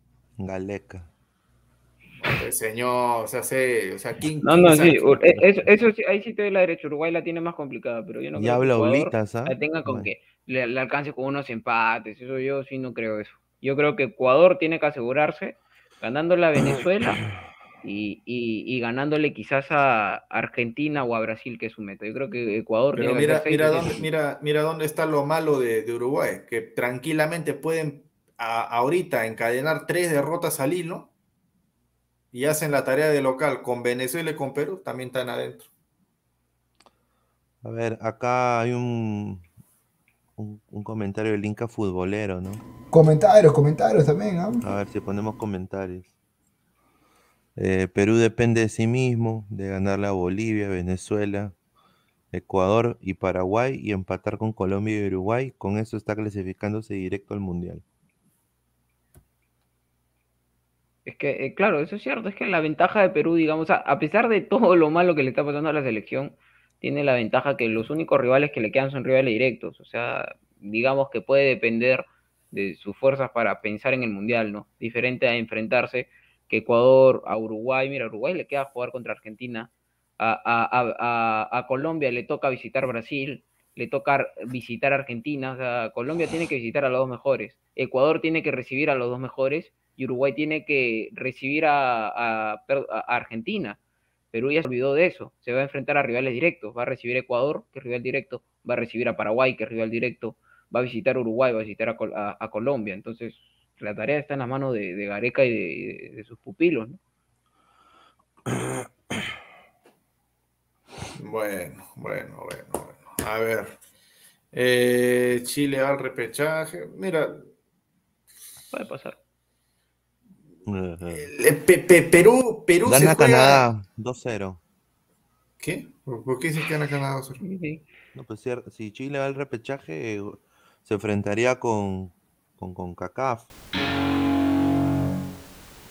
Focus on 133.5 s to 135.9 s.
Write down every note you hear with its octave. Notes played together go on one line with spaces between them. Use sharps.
F#2 C#3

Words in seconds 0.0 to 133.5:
Galeca. Hombre, señor, o sea, sé, o sea, ¿quién? No, no, sí, eh, eso, eso sí, ahí sí te doy la derecha. Uruguay la tiene más complicada, pero yo no Y creo que habla Ecuador Oblitas, ¿ah? la tenga con Bueno. que le, le alcance con unos empates. Eso yo sí no creo eso. Yo creo que Ecuador tiene que asegurarse ganándole a Venezuela y, y- y ganándole quizás a Argentina o a Brasil, que es su meta. Yo creo que Ecuador Pero tiene que mira, mira, de dónde, mira, mira dónde está lo malo de, de Uruguay, que tranquilamente pueden a- ahorita encadenar tres derrotas al hilo y hacen la tarea de local con Venezuela y con Perú, también están adentro. A ver, acá hay un, un, un comentario del Inca futbolero, ¿no? Comentarios, comentarios también, ¿ah? A ver si ponemos comentarios. Eh, Perú depende de sí mismo, de ganarle a Bolivia, Venezuela, Ecuador y Paraguay y empatar con Colombia y Uruguay. Con eso está clasificándose directo al Mundial. Es que, eh, claro, eso es cierto, es que la ventaja de Perú, digamos, a, a pesar de todo lo malo que le está pasando a la selección, tiene la ventaja que los únicos rivales que le quedan son rivales directos, o sea, digamos que puede depender de sus fuerzas para pensar en el Mundial, ¿no? Diferente a enfrentarse que Ecuador a Uruguay, mira, Uruguay le queda jugar contra Argentina, a- a- a Colombia le toca visitar Brasil, le toca visitar Argentina, o sea, Colombia tiene que visitar a los dos mejores, Ecuador tiene que recibir a los dos mejores y Uruguay tiene que recibir a, a- per- a Argentina. Perú ya se olvidó de eso, se va a enfrentar a rivales directos, va a recibir a Ecuador, que es rival directo, va a recibir a Paraguay, que es rival directo, va a visitar Uruguay, va a visitar a, Col- a- a Colombia, entonces la tarea está en las manos de, de Gareca y de, de- de sus pupilos, ¿no? Bueno, bueno, bueno, bueno. A ver. Eh, Chile al repechaje. Mira, Puede pasar. Eh, Pe- Pe- Perú, Perú se Gana juega- Canadá 2-0. ¿Qué? ¿Por por qué dice que gana Canadá? Sí, sí. No, pues, si, si Chile va al repechaje, se enfrentaría con, con, con CACAF.